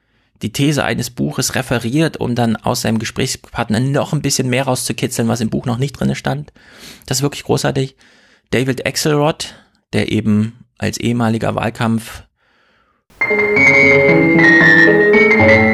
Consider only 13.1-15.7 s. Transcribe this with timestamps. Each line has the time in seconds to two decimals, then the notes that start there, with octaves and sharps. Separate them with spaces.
13.21 C7
13.30 G#3
13.39 C7
13.56 C#3 C#7
13.67 C7
13.74 C#7
13.83 C#3
13.91 C7
14.08 E3 C7
14.35 E3 B6
14.44 A#6
14.61 E3 A6
14.78 A#6
14.87 G#3
15.13 A3 C#7
15.31 C7
15.39 A2
15.48 B6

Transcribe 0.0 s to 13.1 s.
die These eines Buches referiert, um dann aus seinem Gesprächspartner noch ein bisschen mehr rauszukitzeln, was im Buch noch nicht drin stand. Das ist wirklich großartig. David Axelrod, der eben als ehemaliger Wahlkampf